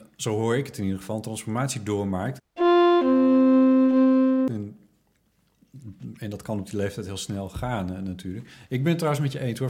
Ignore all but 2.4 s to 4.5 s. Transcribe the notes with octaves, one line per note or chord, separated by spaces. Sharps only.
F4
C4
C4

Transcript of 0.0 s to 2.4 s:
zo hoor ik het in ieder geval, een transformatie doormaakt...